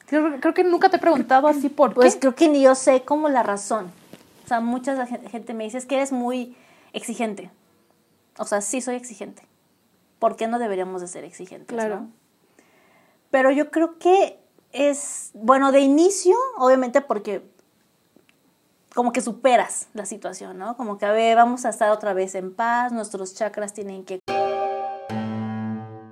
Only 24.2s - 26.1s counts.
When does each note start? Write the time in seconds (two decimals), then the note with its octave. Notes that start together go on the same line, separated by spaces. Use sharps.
24.28 G4 C#5 D#5
25.10 A2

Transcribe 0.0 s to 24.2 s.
Creo, creo que nunca te he preguntado así por Pues qué. creo que ni yo sé como la razón. O sea, mucha gen- gente me dice, es que eres muy exigente. O sea, sí soy exigente. ¿Por qué no deberíamos de ser exigentes? Claro. no? Pero yo creo que es, bueno, de inicio, obviamente porque como que superas la situación, ¿no? Como que, a ver, vamos a estar otra vez en paz, nuestros chakras tienen que